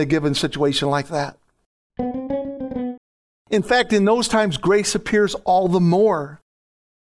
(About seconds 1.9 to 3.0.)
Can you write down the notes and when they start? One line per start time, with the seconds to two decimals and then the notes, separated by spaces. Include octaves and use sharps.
1.99 B3
2.14 C4
2.30 C#4
2.45 C#4
2.60 C4
2.71 C4
2.76 B3